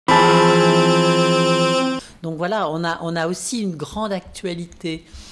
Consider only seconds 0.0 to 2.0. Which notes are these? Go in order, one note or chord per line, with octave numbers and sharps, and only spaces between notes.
E3 F3 C4 G#4 A5 B5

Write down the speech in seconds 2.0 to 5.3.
Donc voilà, on a, on a aussi une grande actualité